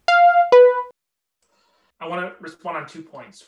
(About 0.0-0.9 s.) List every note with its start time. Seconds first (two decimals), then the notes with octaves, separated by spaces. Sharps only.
0.08 F5
0.52 B4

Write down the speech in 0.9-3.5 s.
I want to respond on two points.